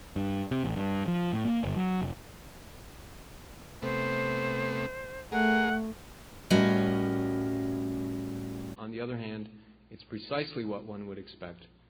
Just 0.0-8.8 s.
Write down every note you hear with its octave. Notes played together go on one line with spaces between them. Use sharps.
G2
C3
A1
G2
F3
A2
A#3
G1
F#3
F1
C3 A3 B3 C5
A3 G#4 A#4 F#5
A2 G3 C#4 F#4 A#4 D#5